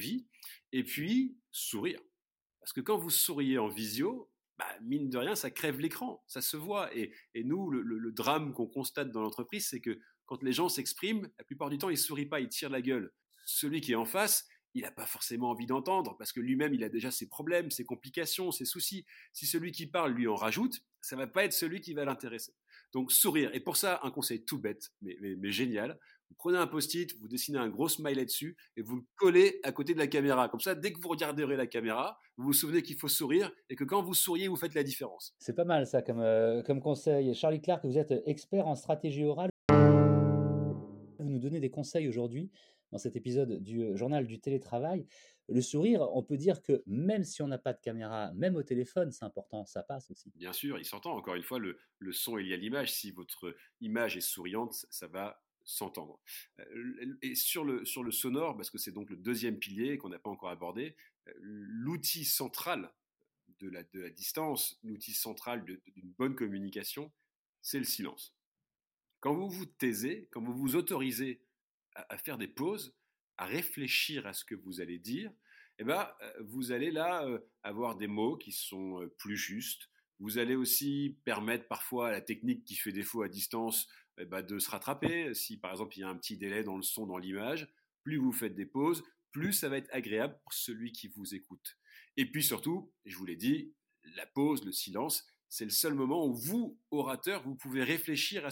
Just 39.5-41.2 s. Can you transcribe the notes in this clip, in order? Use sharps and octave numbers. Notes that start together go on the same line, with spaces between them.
G#2 D3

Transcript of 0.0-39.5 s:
vie, et puis sourire. Parce que quand vous souriez en visio, bah, mine de rien, ça crève l'écran, ça se voit. Et, nous, le, drame qu'on constate dans l'entreprise, c'est que quand les gens s'expriment, la plupart du temps, ils sourient pas, ils tirent la gueule. Celui qui est en face, il n'a pas forcément envie d'entendre parce que lui-même, il a déjà ses problèmes, ses complications, ses soucis. Si celui qui parle lui en rajoute, ça va pas être celui qui va l'intéresser. Donc sourire. Et pour ça, un conseil tout bête, mais, mais, génial. Vous prenez un post-it, vous dessinez un gros smiley dessus et vous le collez à côté de la caméra. Comme ça, dès que vous regarderez la caméra, vous vous souvenez qu'il faut sourire et que quand vous souriez, vous faites la différence. C'est pas mal ça comme, euh, comme conseil. Charlie Clark, vous êtes expert en stratégie orale.